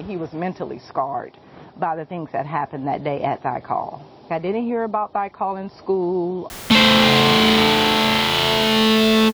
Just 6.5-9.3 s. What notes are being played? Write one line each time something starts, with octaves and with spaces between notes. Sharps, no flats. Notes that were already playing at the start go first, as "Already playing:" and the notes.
A3 C5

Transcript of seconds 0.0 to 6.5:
he was mentally scarred by the things that happened that day at Thiokol. I didn't hear about Thiokol in school.